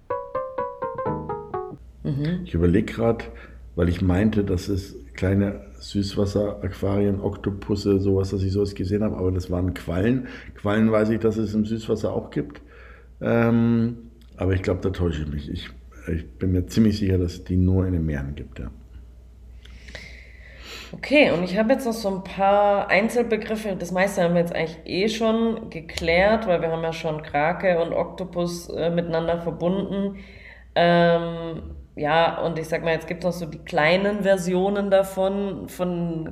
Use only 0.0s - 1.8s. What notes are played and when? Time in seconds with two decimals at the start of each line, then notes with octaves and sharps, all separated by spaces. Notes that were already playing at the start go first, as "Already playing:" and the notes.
0.10 B4 C#5
0.35 C5 D5
0.58 B4 C#5
0.82 A#4 C5
0.98 C5
1.06 D#2 D#3 G#3 A4 B4
1.29 G#4 A#4
1.54 F#4 G#4